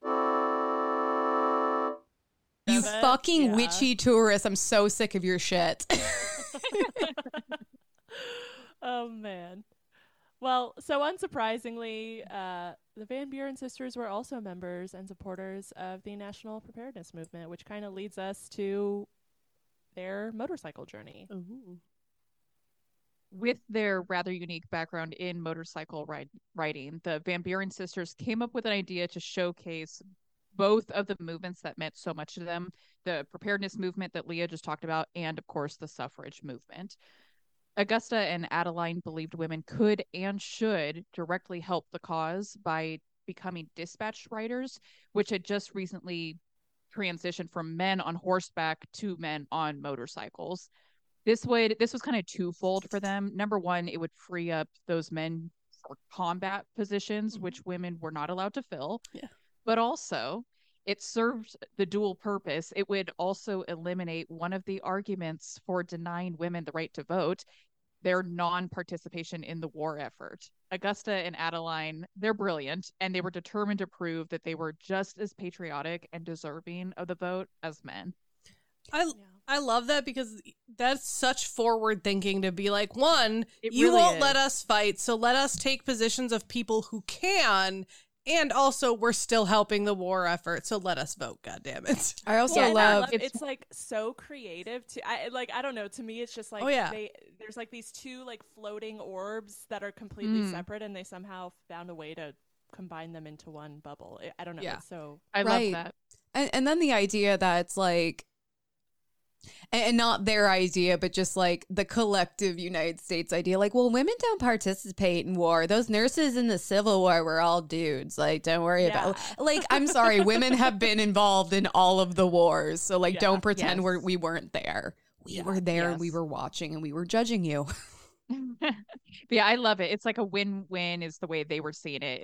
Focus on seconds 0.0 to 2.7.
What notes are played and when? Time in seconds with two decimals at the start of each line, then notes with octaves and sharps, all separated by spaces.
0.04 C4 E4 F#4 A4 D5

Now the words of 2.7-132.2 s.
you Tired of it? fucking Yeah. witchy tourist. I'm so sick of your shit. oh man. Well, so unsurprisingly, uh, the Van Buren sisters were also members and supporters of the National Preparedness Movement, which kind of leads us to their motorcycle journey. with their rather unique background in motorcycle ride, riding, the Van Buren sisters came up with an idea to showcase both of the movements that meant so much to them the preparedness movement that Leah just talked about, and of course, the suffrage movement. Augusta and Adeline believed women could and should directly help the cause by becoming dispatch riders, which had just recently transitioned from men on horseback to men on motorcycles this would this was kind of twofold for them number one it would free up those men for combat positions mm-hmm. which women were not allowed to fill Yeah. but also it served the dual purpose. It would also eliminate one of the arguments for denying women the right to vote their non-participation in the war effort. Augusta and adeline they're brilliant and they were determined to prove that they were just as patriotic and deserving of the vote as men. I I love that because that's such forward thinking to be like, one, It you really won't is. let us fight, so let us take positions of people who can, and also we're still helping the war effort, so let us vote. God damn it! I also Yeah, and I love love- it's- it's, like so creative to I like I don't know to me it's just like Oh, yeah. they there's like these two like floating orbs that are completely Mm. separate and they somehow found a way to combine them into one bubble. I- I don't know. Yeah. So i Right. love that and, and then the idea that it's like and, not their idea but just like the collective united states idea like well women don't participate in war those nurses in the civil war were all dudes like don't worry about like i'm sorry women have been involved in all of the wars so like Yeah. don't pretend Yes. we're we weren't there we Yeah. were there and we were watching and we were judging you yeah, I love it. It's like a win-win is the way they were seeing it.